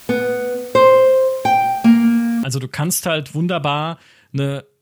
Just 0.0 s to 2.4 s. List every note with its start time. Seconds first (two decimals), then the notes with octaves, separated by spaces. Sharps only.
0.09 B3
0.75 C5
1.45 G5
1.84 A#3